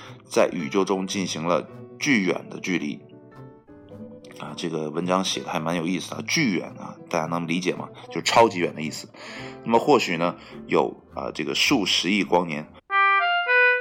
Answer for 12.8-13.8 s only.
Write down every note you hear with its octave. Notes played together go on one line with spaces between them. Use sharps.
G4
F5
B4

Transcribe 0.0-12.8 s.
在宇宙中进行了巨远的距离。啊，这个文章写的还蛮有意思的，巨远啊，大家能理解吗？就是超级远的意思。那么或许呢，有啊这个数十亿光年。